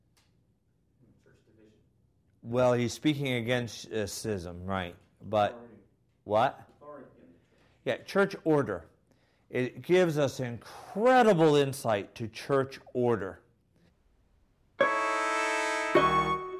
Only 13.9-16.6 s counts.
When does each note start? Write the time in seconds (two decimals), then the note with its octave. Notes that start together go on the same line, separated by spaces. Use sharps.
14.81 D#4 E4 A4 C#5
15.95 C2 D#3 F#4 D#5 C#6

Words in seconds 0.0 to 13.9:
Church division. Well, he's speaking against uh, schism, right? But Authority- what? authority in the church. Yeah, church order. It gives us incredible insight to church order.